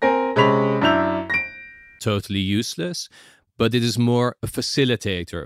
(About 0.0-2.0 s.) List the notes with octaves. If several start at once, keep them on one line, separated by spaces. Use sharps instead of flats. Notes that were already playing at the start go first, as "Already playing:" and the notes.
C4 A#4 G#5 A#6
C3 G#3 C#4 B5 B6 F7
F#2 D4 E4 E6 G6 F7
A#6 D7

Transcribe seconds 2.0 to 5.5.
totally useless, but it is more a facilitator